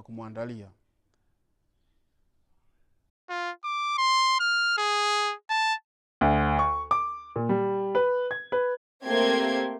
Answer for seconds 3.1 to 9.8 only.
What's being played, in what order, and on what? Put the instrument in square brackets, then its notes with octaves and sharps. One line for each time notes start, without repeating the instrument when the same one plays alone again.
[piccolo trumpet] F4
D6
C6
F6
G#4
A5
[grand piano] D2
C#6
D6
A#2
G3
B4
G#6
B4
[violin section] A3 A#3 C4 G4 C6 G#6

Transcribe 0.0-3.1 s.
kumwandalia